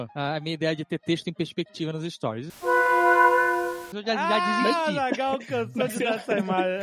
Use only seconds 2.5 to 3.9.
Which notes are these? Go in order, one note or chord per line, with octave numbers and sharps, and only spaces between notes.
F4 B4